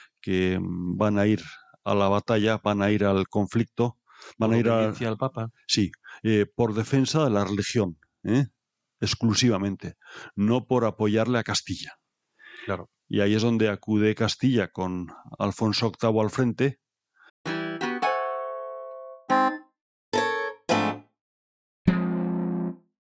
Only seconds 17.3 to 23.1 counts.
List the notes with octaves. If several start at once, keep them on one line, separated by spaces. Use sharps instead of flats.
E3 G3 E4
B3 F#4 G4
A4 C5 E5 F#5 G#5 C#6
G#3 C4 D#4 A6
A4 A#4 C#5
G#2 F3 G#3 A3 C4 D4
F3 G#3 C4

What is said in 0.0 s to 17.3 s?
que van a ir a la batalla, van a ir al conflicto van a ir al Papa. Sí, eh, por defensa de la religión, ¿eh? exclusivamente, no por apoyarle a Castilla. Claro. Y ahí es donde acude Castilla con Alfonso VIII al frente,